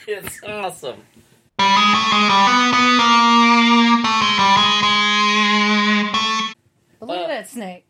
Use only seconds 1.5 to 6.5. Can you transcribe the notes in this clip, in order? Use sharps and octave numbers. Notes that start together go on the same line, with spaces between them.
G3
G#3
A3
G#3
G3
B3
B3
A#3
A3
G#3
G3
G#3
G#3
A3